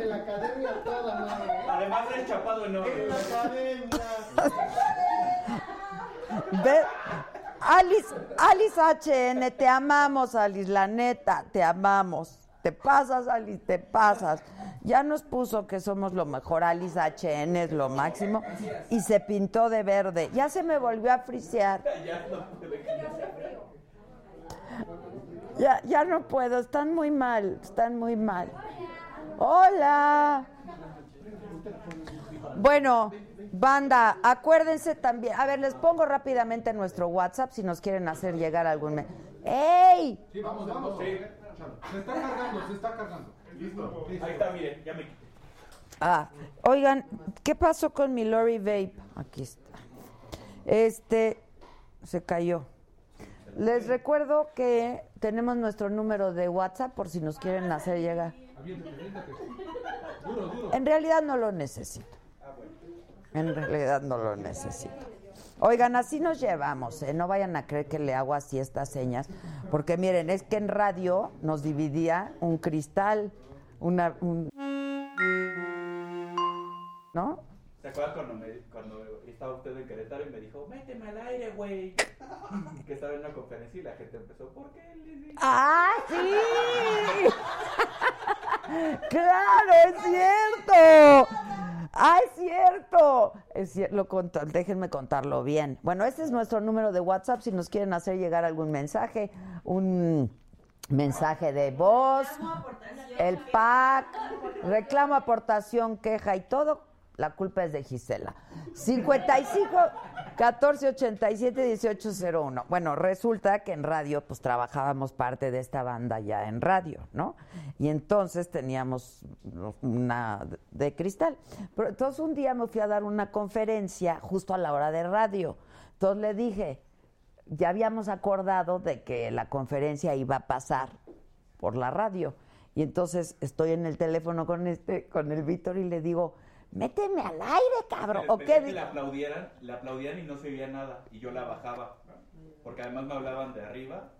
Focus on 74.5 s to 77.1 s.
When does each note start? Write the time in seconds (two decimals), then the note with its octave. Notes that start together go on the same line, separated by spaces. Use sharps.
74.55 C#4
75.18 F#3 F6 A#6 C7
75.53 F3
76.38 C6